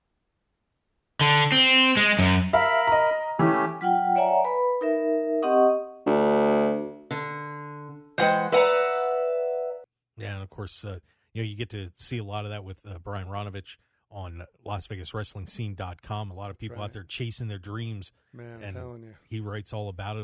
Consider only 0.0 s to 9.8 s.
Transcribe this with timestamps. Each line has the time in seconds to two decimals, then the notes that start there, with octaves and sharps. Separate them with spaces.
1.21 D3
1.52 C4
1.97 G#3
2.19 F#2
2.53 A#4 E5 F5 B5
2.87 D#5 A#5
3.39 E3 A3 C#4 G4
3.81 F#3 F4 F#5 G5
4.15 C#5 D5 E5 F#5 G#5 A#5
4.44 B4 B5
4.81 D#4 A#4 E5
5.42 C4 G4 D#5 F#5 C#6 D#6
6.06 D2
7.11 D3
8.18 E3 G#3 C5 F#5 G5
8.52 B4 D5 E5 F#5 A#5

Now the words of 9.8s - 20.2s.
Yeah, and of course, uh, you know, you get to see a lot of that with uh, Brian Ronovech on LasVegasWrestlingScene.com. A lot of people right. out there chasing their dreams. Man, I'm and telling you. he writes all about it.